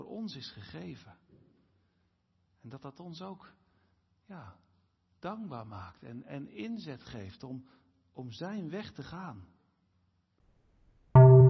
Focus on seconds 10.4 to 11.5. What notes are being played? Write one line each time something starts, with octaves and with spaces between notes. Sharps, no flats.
C3